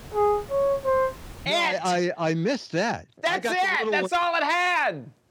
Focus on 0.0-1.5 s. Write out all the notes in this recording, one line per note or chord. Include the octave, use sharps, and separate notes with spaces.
G#4
C#5
C5